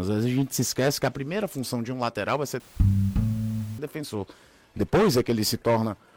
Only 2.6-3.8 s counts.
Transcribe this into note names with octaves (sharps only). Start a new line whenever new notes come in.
G2
A2